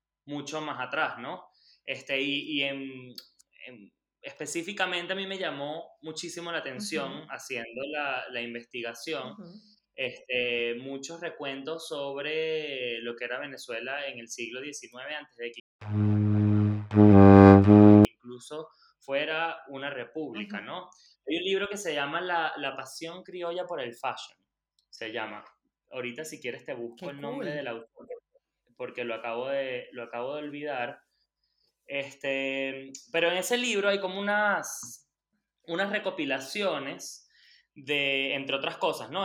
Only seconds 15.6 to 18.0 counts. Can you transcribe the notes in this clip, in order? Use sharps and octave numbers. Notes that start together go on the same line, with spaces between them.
G#2
G#2
G2
G#2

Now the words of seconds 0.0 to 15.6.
mucho más atrás, ¿no? Este, y, y específicamente a mí me llamó muchísimo la atención haciendo la, la investigación. Este, muchos recuentos sobre lo que era Venezuela en el siglo XIX, antes de que